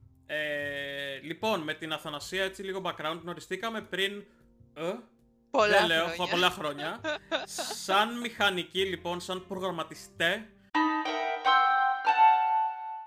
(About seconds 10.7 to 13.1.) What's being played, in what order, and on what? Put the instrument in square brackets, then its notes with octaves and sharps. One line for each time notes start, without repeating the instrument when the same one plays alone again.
[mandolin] D#4 A5 B5
A#4 E5 F#5 G5
F#5 G5 C6 E6
F#5 A5 F6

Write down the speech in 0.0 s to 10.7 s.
Ε, λοιπόν, με την Αθανασία έτσι λίγο background γνωριστήκαμε πριν... Ε, Πολλά δεν λέω, χρόνια. πολλά χρόνια. σαν μηχανική λοιπόν, σαν προγραμματιστέ